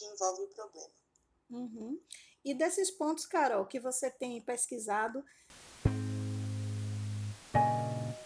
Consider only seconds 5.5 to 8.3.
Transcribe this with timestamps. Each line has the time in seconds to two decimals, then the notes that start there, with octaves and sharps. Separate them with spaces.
5.85 G#2 C4
7.54 G2 A#2 C#3 F#4 D#5 G#5